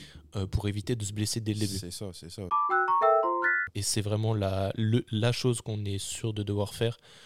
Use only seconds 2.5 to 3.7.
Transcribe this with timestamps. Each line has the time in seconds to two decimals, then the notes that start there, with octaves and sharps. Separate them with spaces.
2.51 A5 B5 D6
2.69 F#4 G5 E6 F#6
2.88 A#5 C#6
3.01 A4 A#4 E5 G5 E6
3.23 F4 C5 A#5 C6
3.42 F6 F#6 A6 B6